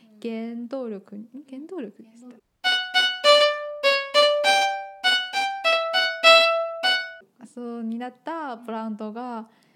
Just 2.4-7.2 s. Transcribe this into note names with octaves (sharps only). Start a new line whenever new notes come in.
F#5
F#5
D5
C#5
D5
G5
F#5
G5
E5
F#5
E5
F#5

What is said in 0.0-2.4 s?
原動力ん原動力でし